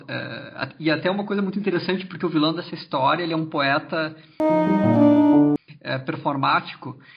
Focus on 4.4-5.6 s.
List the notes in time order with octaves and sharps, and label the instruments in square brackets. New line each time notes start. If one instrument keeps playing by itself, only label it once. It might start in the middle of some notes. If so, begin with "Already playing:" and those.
Already playing: [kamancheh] D#4
[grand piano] F3
G3
A#2
[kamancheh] D4 [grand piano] D#4
[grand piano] D#4
D3